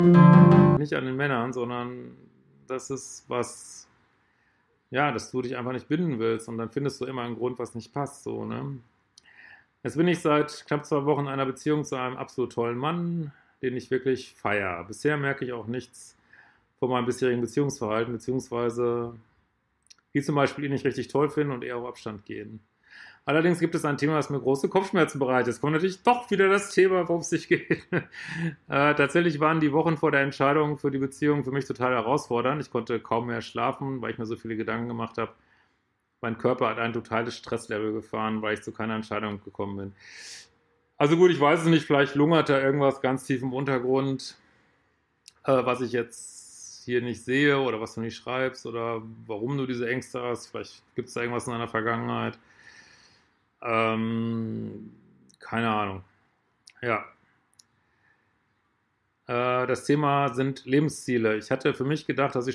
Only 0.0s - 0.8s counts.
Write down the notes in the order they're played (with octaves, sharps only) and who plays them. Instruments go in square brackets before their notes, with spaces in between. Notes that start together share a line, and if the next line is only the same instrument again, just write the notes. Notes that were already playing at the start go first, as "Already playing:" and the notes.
Already playing: [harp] F3
D3
G2
G2